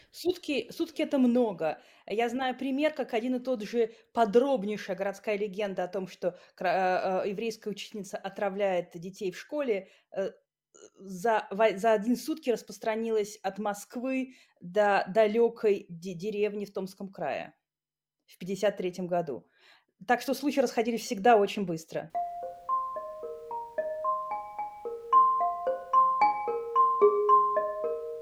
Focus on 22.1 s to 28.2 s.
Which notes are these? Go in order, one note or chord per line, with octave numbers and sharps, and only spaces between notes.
F5
C5
C6
D#5
A#4
A#5
D#5
C6
G#5
G#5
A#4
C6
F5
C5
C6
G#5
A#4
C6
G#4
C6
D#5
A#4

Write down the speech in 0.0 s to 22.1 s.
Сутки, сутки это много. Я знаю пример, как один и тот же подробнейшая городская легенда о том, что э, э, еврейская учительница отравляет детей в школе, э, за, за один сутки распространилась от Москвы до далекой деревни в Томском крае в 1953 году. Так что слухи расходились всегда очень быстро.